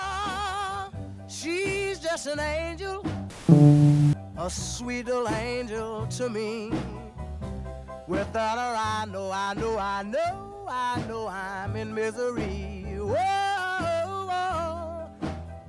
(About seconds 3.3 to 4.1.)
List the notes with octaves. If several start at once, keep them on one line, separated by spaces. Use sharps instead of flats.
E3
D3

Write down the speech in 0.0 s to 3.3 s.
She's just an angel,